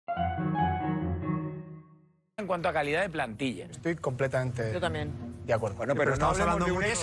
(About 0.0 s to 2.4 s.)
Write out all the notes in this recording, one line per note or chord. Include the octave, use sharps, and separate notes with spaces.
F5
F2 F#5
D#3 F#3
G#5
F2 F#5
D#3 F#3
F2
D#3 F#3